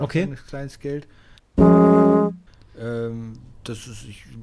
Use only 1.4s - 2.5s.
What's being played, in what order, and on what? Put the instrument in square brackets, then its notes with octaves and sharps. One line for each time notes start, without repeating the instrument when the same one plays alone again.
[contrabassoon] F#2 [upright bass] F3 G3 [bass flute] G#3